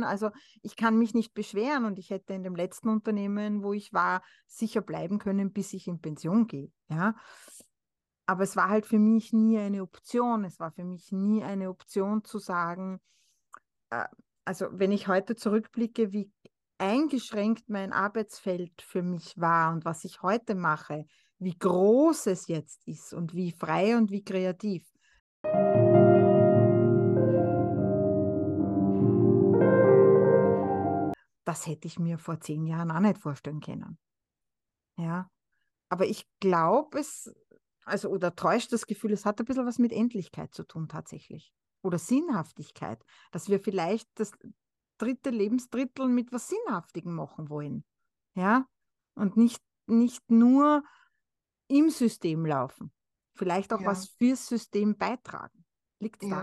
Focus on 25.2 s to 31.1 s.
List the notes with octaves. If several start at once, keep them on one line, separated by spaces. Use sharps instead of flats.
D#5
G3 F5
A#2 D#5
G3 F5
A#2 D#5
A#2
A#2
G3
A#2
D#3 C5
G2 F5
G2 F5
G3 D#5
D#3
G2
D#3
G2
G3
A#2
G3
G3
A#4
G3 C5
G3 G4
A#4
G3
C5
G3 A#4
C5
G2 F5
G2 G5
D#3 F5